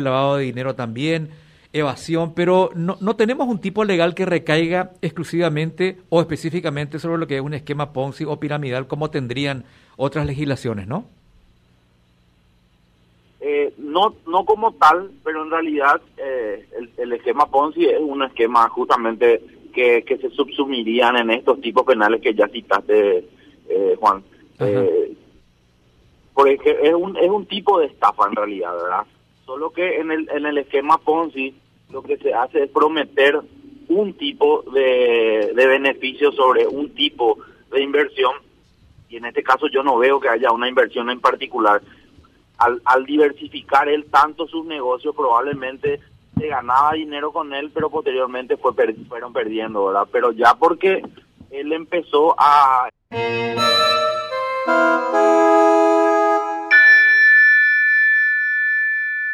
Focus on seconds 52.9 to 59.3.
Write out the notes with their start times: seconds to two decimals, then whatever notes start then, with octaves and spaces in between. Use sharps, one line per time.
53.13 A#2 A#3
53.58 D5 D#5 E6
54.31 C5
54.67 B3 E4 C5 F5
55.13 E4 G#4
56.71 F#6 A6 D7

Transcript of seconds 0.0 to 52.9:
lavado de dinero también evasión, pero no, no tenemos un tipo legal que recaiga exclusivamente o específicamente sobre lo que es un esquema Ponzi o piramidal como tendrían otras legislaciones, ¿no? Eh, no, no como tal, pero en realidad eh, el, esquema Ponzi es un esquema justamente que, que se subsumirían en estos tipos penales que ya citaste, eh, Juan. porque es un, es un tipo de estafa en realidad, ¿verdad? Solo que en el, en el esquema Ponzi lo que se hace es prometer un tipo de, de beneficio sobre un tipo de inversión y en este caso yo no veo que haya una inversión en particular. Al, al diversificar él tanto sus negocios probablemente se ganaba dinero con él, pero posteriormente fue fueron perdiendo, ¿verdad? Pero ya porque él empezó a